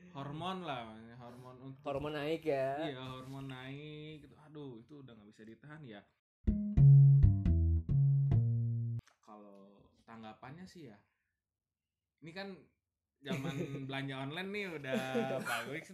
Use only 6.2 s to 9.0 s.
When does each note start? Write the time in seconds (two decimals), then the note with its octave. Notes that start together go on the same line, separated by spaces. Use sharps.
6.47 G#3
6.77 C#3
7.23 G2
7.45 E2
7.89 C#3
8.31 A#2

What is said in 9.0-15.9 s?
Kalau tanggapannya sih ya ini kan zaman belanja online nih udah bagus.